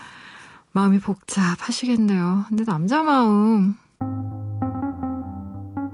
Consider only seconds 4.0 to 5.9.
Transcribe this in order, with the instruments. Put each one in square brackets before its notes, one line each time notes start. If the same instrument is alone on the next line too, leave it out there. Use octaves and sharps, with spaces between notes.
[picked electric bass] G#2 C4
G#2
F2 C4
C4
C#4
F2
C4
G2
G2
C#4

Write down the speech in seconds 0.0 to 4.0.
마음이 복잡하시겠네요. 근데 남자 마음,